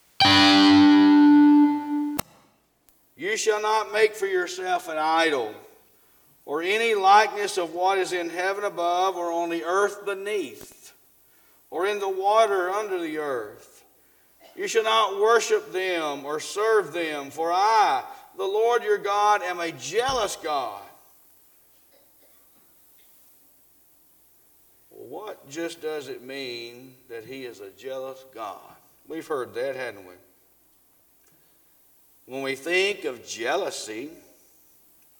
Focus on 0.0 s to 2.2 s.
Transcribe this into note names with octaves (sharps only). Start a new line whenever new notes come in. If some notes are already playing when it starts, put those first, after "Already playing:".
D4 G5